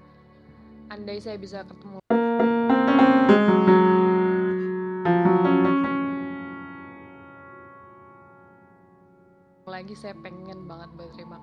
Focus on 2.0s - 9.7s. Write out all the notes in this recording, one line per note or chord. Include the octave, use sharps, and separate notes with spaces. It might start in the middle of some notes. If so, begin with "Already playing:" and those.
A#3
A#3
C4
C#4
C4
G#3
F#3
F#3
F3
F#3
C#4
C#4
C#4